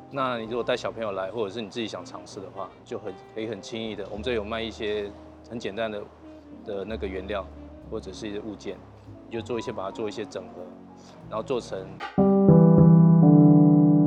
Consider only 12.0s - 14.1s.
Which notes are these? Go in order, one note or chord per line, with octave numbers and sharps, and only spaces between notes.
G3
E3
E3
D3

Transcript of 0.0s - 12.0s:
那你如果带小朋友来，或者是你自己想尝试的话，就很可以很轻易的，我们这有卖一些很简单的的那个原料，或者是一些物件，你就做一些把它做一些整合，然后做成